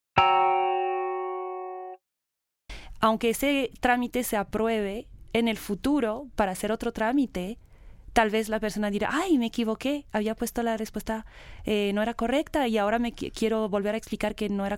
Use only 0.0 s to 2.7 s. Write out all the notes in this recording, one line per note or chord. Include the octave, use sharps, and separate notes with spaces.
F#4 C#5 G5 A#5 E6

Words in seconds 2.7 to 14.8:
aunque ese trámite se apruebe en el futuro para hacer otro trámite, tal vez la persona dirá, ay, me equivoqué, había puesto la respuesta eh, no era correcta y ahora me qui- quiero volver a explicar que no era